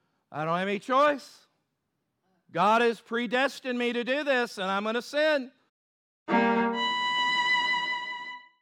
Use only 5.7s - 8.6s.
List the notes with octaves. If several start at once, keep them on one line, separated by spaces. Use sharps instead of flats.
G3 A#3
B5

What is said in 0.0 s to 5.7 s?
I don't have any choice. God has predestined me to do this, and I'm going to sin,